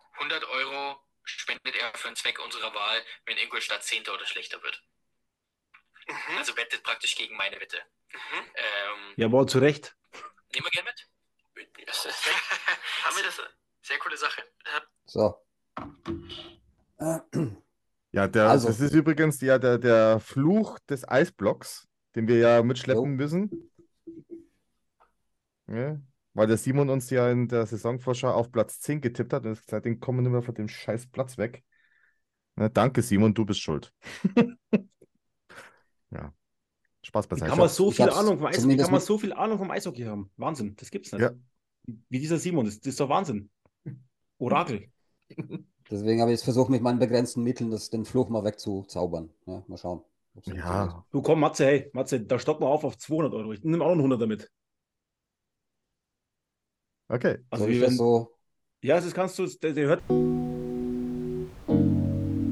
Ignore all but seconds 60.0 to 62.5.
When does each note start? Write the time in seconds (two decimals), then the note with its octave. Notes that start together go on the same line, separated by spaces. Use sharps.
60.10 D#3 B3 F#4
61.68 G2 D3 A#3 C#4 D#4